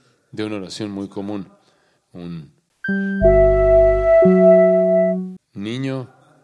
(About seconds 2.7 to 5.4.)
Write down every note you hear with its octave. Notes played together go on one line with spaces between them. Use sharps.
G3 G6
G1 F#4 E5
F#3 F#4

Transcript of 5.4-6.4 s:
niño